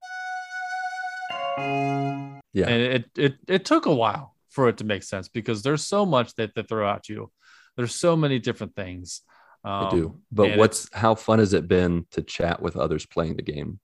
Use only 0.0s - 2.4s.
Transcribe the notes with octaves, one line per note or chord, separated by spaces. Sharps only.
F#5
C#5 F5 C6
C#3 G#4 F5